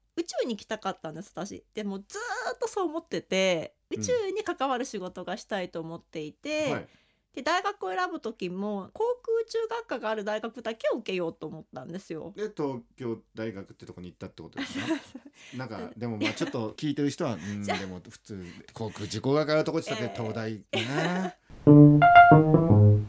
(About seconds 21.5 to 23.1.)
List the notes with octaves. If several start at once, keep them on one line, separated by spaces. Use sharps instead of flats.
D3
F5
F5
D#3
E3
G#2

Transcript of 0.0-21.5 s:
宇宙に行きたかったんです私。でもずーっとそう思ってて宇宙に関わる仕事がしたいと思っていて、はいで大学を選ぶ時も航空宇宙学科がある大学だけを受けようと思ったんですよ。で東京大学ってとこに行ったってことですかなんかでもまあちょっと聞いてる人は うんでも普通航空事故学科のとこって東大かな、